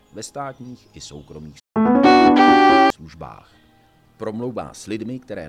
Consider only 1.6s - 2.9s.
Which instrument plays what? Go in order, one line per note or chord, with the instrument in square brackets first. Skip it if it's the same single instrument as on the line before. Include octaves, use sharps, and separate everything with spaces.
[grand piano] A3
B3
C#4
[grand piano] B3 D4 [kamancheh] F#4
[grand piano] E4
B3 D4
[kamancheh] G4
[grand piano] D4 F#4
C#4 E4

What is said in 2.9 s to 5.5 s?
službách. Promlouvá s lidmi, které